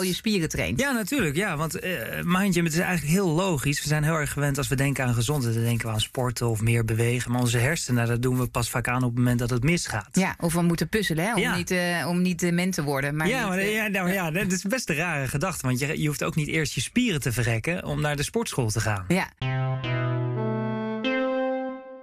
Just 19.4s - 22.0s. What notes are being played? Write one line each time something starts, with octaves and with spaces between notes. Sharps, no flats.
C3
B2 E4
A3
C4 C5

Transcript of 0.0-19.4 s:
je spieren traint. Ja, natuurlijk. Ja, want uh, Mind Gym, het is eigenlijk heel logisch. We zijn heel erg gewend als we denken aan gezondheid, dan denken we aan sporten of meer bewegen. Maar onze hersenen, dat doen we pas vaak aan op het moment dat het misgaat. Ja, of we moeten puzzelen, hè, om, ja. niet, uh, om niet dement te worden. Maar ja, niet, maar, ja, nou, ja, dat is best een rare gedachte. Want je, je hoeft ook niet eerst je spieren te verrekken om naar de sportschool te gaan. Ja.